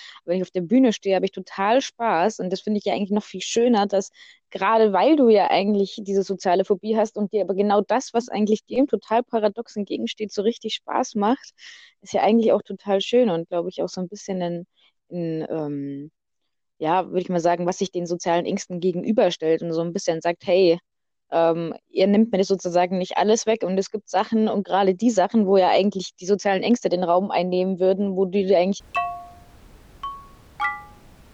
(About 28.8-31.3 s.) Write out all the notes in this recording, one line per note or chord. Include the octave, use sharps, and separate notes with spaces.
F5 C#6 E7
C#6
G#5 D6 F6 B6